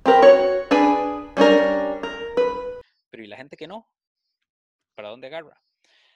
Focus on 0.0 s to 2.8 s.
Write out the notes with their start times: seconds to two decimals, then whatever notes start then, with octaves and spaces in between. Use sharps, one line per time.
0.06 C4 G4 A#4 B4
0.22 F#4 C#5
0.71 D4 G#4 B4 G#5
1.37 G3 C#4 D4 A#4
2.03 A#4
2.37 B4